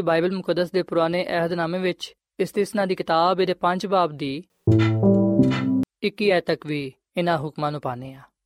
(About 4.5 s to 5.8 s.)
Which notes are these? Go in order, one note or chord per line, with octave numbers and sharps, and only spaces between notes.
A2
G3
C3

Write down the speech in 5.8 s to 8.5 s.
21 ਐਤ ਤੱਕ ਵੀ ਇਹਨਾਂ ਹੁਕਮਾਂ ਨੂੰ ਪਾਣੇ ਆ।